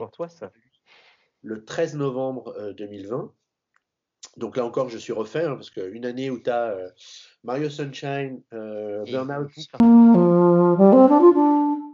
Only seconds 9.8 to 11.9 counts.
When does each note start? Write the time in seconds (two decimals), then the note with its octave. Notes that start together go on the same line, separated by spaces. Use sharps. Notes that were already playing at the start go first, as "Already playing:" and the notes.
Already playing: A#3
10.14 F3
10.77 G3
10.92 C4
11.09 D4
11.21 F4
11.34 D4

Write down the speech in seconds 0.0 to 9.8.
Pour toi, ça. Le 13 novembre 2020. Euh, donc là encore, je suis refait hein, parce qu'une année où tu as Mario Sunshine, Burnout